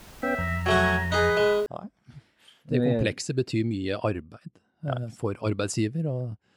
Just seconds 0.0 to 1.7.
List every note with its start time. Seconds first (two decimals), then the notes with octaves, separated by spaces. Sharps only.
0.23 B3 C#4 E5 G5
0.38 F2 A#5
0.66 F#3 A3 F#4 G#5
1.12 D#4 G#4 B4
1.37 G#3